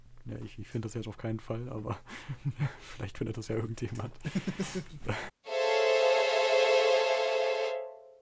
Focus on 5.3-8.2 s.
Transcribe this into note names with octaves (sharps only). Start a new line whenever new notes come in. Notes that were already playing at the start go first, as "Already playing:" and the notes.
G#4 A4 C5 C#5 E5 F5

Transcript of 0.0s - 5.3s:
ja, ich, ich finde das jetzt auf keinen Fall, aber vielleicht findet das ja irgendjemand.